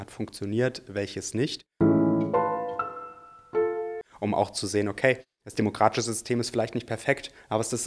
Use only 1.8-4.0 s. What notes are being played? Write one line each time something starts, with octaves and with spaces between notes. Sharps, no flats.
A2 D#3 E3 G#3 C#4 E4
B4 F5 A5 C6
E6
F4 A4